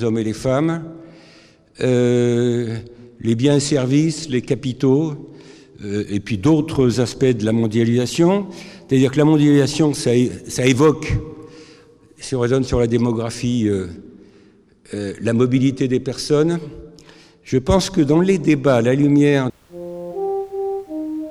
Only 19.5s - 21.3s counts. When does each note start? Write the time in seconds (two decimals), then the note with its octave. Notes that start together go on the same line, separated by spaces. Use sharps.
19.72 F3
20.14 G4
20.52 G4
20.90 D#4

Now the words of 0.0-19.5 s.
hommes et les femmes, les biens et services, les capitaux, et puis d'autres aspects de la mondialisation. C'est-à-dire que la mondialisation, ça, ça, évoque, si on raisonne sur la démographie, la mobilité des personnes. Je pense que dans les débats, à la lumière